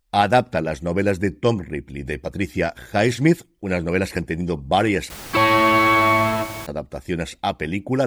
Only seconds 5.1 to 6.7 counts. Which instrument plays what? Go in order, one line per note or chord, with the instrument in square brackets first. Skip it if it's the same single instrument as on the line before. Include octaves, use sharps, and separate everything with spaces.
[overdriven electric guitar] E4 C#5 [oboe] C#6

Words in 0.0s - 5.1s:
adapta las novelas de Tom Ripley de Patricia Highsmith, unas novelas que han tenido varias